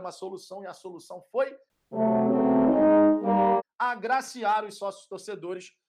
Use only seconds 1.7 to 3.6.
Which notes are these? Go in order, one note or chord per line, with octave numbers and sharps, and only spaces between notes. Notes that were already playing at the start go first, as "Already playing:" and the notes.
C3 F#3 A3
C#3 F#3 A3 B3 C4
G#3 D#4
G3 A#3